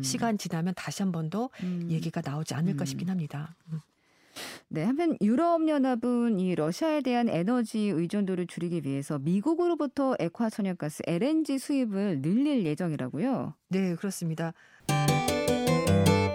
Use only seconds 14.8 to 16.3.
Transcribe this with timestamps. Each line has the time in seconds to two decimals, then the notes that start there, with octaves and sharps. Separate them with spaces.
14.89 D3 G4
15.08 B3 G4
15.28 D4 A4
15.48 B3 B4
15.67 E3 C5
15.87 G2 B4
16.06 D4 A4